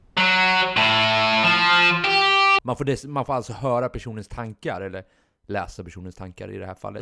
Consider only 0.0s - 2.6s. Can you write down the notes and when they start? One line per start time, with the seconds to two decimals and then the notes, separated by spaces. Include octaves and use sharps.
0.17 F#3
0.77 A2
1.43 F3
2.04 G4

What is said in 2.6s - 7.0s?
Man, får des, man får alltså höra personens tankar, eller läsa personens tankar i det här fallet.